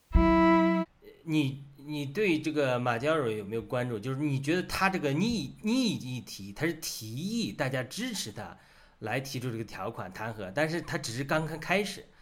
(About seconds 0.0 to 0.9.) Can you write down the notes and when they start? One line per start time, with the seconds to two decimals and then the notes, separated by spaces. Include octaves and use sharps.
0.15 F#3 E4